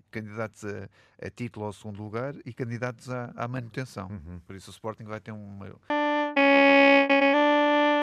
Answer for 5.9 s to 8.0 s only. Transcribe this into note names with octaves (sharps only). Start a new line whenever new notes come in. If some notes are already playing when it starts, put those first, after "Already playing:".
Already playing: D4
C#4
C#4
C#4
D4